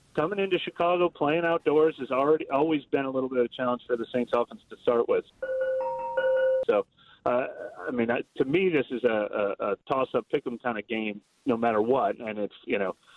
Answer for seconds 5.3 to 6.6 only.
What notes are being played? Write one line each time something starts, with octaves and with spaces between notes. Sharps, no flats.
C5
C5
A#5
A#5
C5
C5